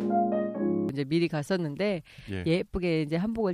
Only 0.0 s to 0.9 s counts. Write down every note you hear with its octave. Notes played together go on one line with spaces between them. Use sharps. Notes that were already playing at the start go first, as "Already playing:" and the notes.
Already playing: A#2 G#3 C#4
F5
D#5
G#2 F3 G#3 C#4 C#5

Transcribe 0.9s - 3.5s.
이제 미리 갔었는데 예. 예쁘게 이제 한복을